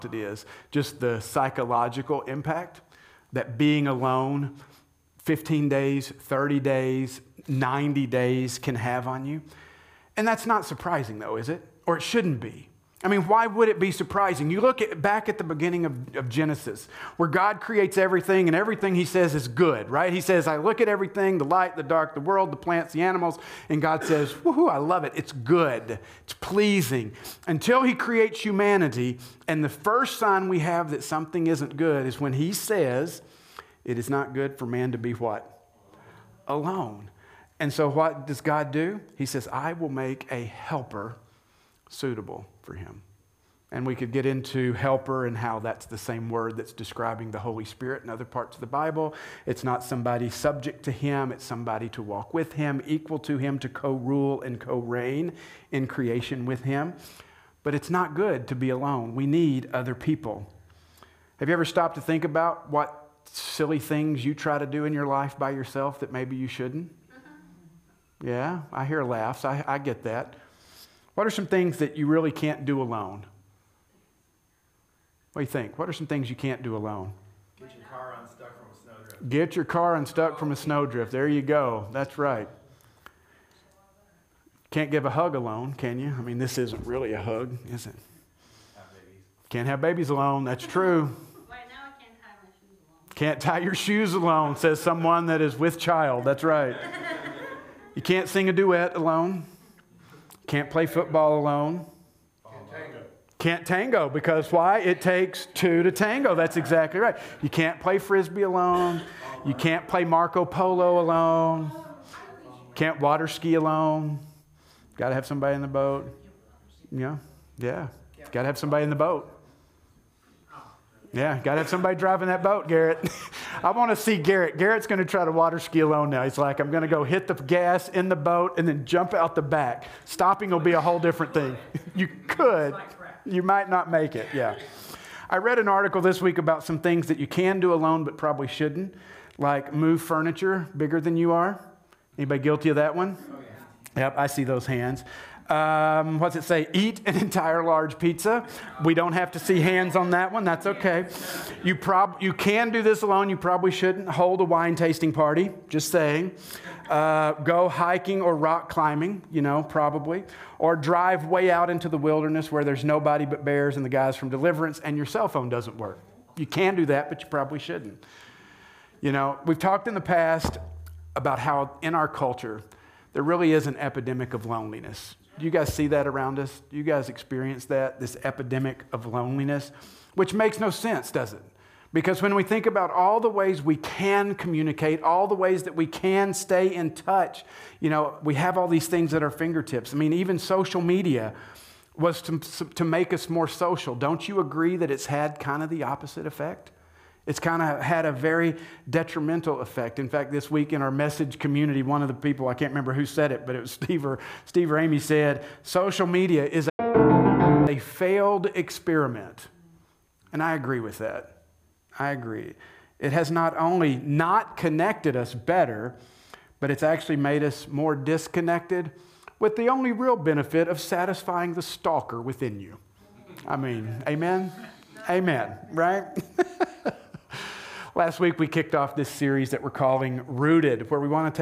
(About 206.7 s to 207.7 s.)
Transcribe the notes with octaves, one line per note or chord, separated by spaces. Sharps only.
A#3
C2 C3 D#3 A3
F3
G3
D2 D3 F3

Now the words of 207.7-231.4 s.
a failed experiment. And I agree with that. I agree. It has not only not connected us better, but it's actually made us more disconnected with the only real benefit of satisfying the stalker within you. I mean, amen? Amen, right? Last week, we kicked off this series that we're calling Rooted, where we want to